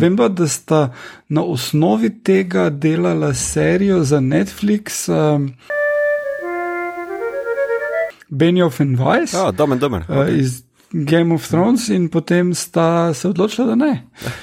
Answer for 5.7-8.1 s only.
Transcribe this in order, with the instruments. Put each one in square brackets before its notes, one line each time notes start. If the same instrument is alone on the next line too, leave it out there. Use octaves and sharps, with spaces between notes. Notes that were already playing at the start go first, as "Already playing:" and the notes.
Already playing: [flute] D5
C#5
F4
F4
G4
A#4
C#5
A#4
C#5
A#4
D5
E5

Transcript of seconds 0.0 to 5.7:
vem pa, da sta na osnovi tega delala serijo za Netflix, um,